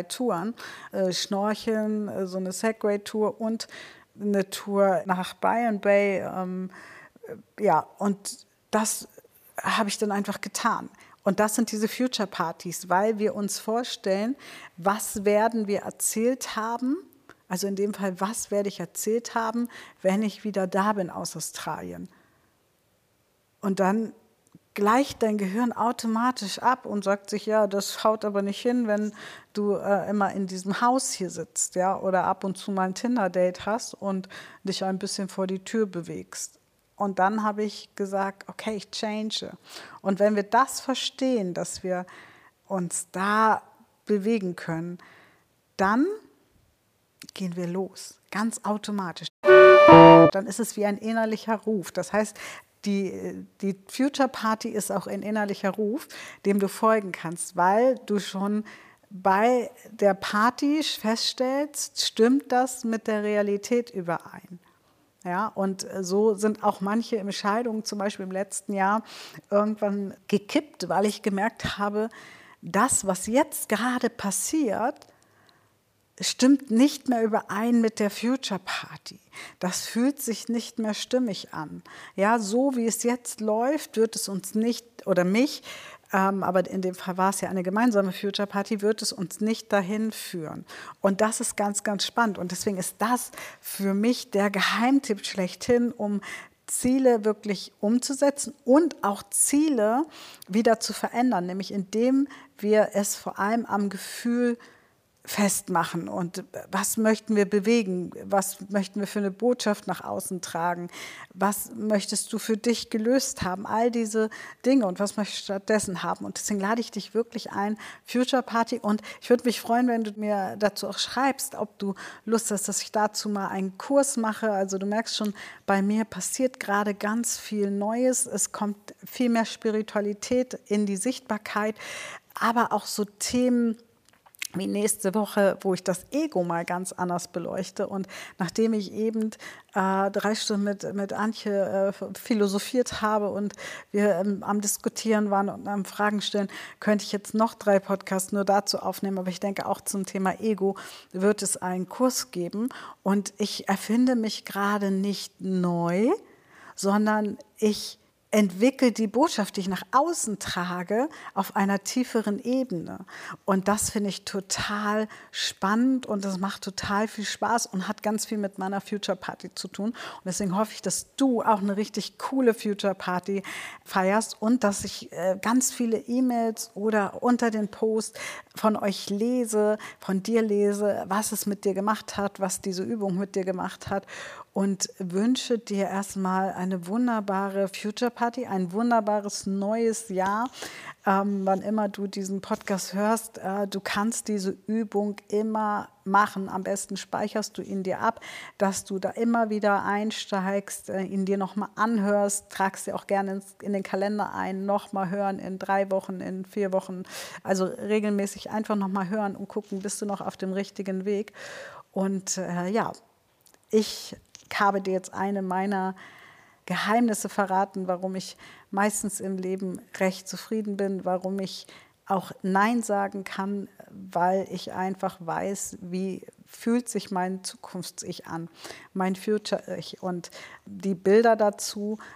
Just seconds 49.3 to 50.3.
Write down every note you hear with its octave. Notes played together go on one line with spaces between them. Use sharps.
F#4 D5
E3 E4 A#5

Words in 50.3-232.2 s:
Dann ist es wie ein innerlicher Ruf. Das heißt, die, die Future Party ist auch ein innerlicher Ruf, dem du folgen kannst, weil du schon bei der Party feststellst, stimmt das mit der Realität überein. Ja, und äh, so sind auch manche Entscheidungen, zum Beispiel im letzten Jahr, irgendwann gekippt, weil ich gemerkt habe, das, was jetzt gerade passiert, stimmt nicht mehr überein mit der Future Party. Das fühlt sich nicht mehr stimmig an. Ja, so wie es jetzt läuft, wird es uns nicht oder mich ähm, aber in dem Fall war es ja eine gemeinsame Future Party, wird es uns nicht dahin führen. Und das ist ganz, ganz spannend. Und deswegen ist das für mich der Geheimtipp schlechthin, um Ziele wirklich umzusetzen und auch Ziele wieder zu verändern, nämlich indem wir es vor allem am Gefühl festmachen und was möchten wir bewegen, was möchten wir für eine Botschaft nach außen tragen, was möchtest du für dich gelöst haben, all diese Dinge und was möchtest du stattdessen haben. Und deswegen lade ich dich wirklich ein, Future Party. Und ich würde mich freuen, wenn du mir dazu auch schreibst, ob du Lust hast, dass ich dazu mal einen Kurs mache. Also du merkst schon, bei mir passiert gerade ganz viel Neues, es kommt viel mehr Spiritualität in die Sichtbarkeit, aber auch so Themen, wie nächste Woche, wo ich das Ego mal ganz anders beleuchte. Und nachdem ich eben äh, drei Stunden mit, mit Antje äh, philosophiert habe und wir ähm, am Diskutieren waren und am Fragen stellen, könnte ich jetzt noch drei Podcasts nur dazu aufnehmen. Aber ich denke, auch zum Thema Ego wird es einen Kurs geben. Und ich erfinde mich gerade nicht neu, sondern ich entwickelt die Botschaft, die ich nach außen trage, auf einer tieferen Ebene. Und das finde ich total spannend und das macht total viel Spaß und hat ganz viel mit meiner Future Party zu tun. Und deswegen hoffe ich, dass du auch eine richtig coole Future Party feierst und dass ich äh, ganz viele E-Mails oder unter den Post von euch lese, von dir lese, was es mit dir gemacht hat, was diese Übung mit dir gemacht hat und wünsche dir erstmal eine wunderbare Future Party, ein wunderbares neues Jahr. Ähm, wann immer du diesen Podcast hörst, äh, du kannst diese Übung immer machen. Am besten speicherst du ihn dir ab, dass du da immer wieder einsteigst, äh, ihn dir nochmal anhörst, tragst dir auch gerne ins, in den Kalender ein, nochmal hören in drei Wochen, in vier Wochen. Also regelmäßig einfach nochmal hören und gucken, bist du noch auf dem richtigen Weg. Und äh, ja, ich habe dir jetzt eine meiner Geheimnisse verraten, warum ich meistens im Leben recht zufrieden bin, warum ich auch Nein sagen kann, weil ich einfach weiß, wie fühlt sich mein Zukunfts-Ich an, mein Future-Ich. Und die Bilder dazu